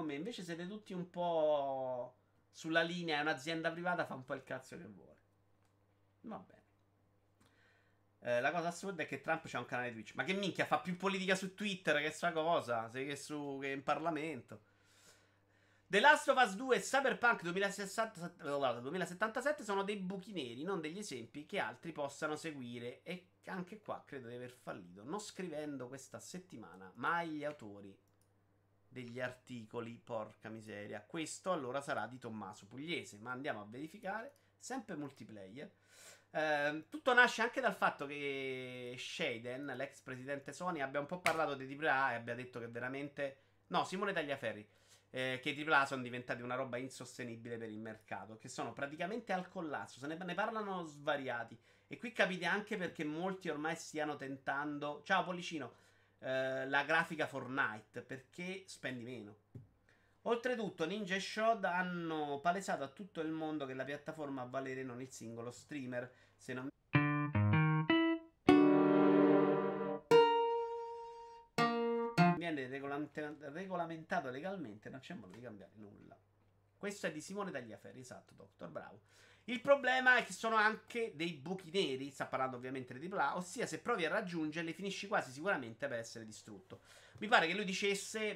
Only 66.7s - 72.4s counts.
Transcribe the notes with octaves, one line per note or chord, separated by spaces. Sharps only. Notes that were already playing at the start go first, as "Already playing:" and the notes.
D3
G#2
D#3
E4
D3 D#3 G3 D4 F#4
A#4
A#3
F3